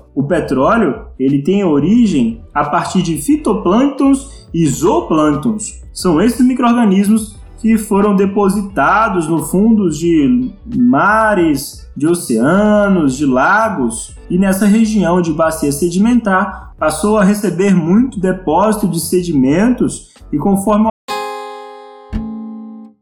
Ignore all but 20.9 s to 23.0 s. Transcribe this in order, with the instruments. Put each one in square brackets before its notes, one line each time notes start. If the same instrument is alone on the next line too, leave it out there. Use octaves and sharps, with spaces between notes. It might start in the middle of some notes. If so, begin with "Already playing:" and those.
[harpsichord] C4 G#4
[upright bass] A3 C#4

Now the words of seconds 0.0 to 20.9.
O petróleo ele tem origem a partir de fitoplânctons e zooplânctons. São esses microrganismos que foram depositados no fundo de mares, de oceanos, de lagos, e nessa região de bacia sedimentar passou a receber muito depósito de sedimentos e conforme o